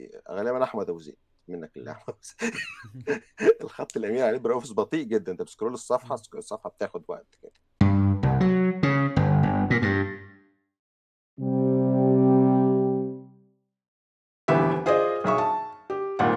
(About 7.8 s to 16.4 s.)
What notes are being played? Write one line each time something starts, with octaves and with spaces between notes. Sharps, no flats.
G2
C2
F#3
C#3
G1
G1
A#2
G2
C3 G3
D#1 D2 E3 B3 G4 E5
F4 G#4 C5 D5 D#5
B1 G#4 E5 C#6
A5
G4
D#1 G#1 A#2 F#5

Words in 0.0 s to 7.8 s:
غالبا أحمد أبو زيد منك لله. الخط الأميري عليه LibreOffice بطيء جدا أنت بت scroll الصفحة. الصفحة بتاخد وقت كده.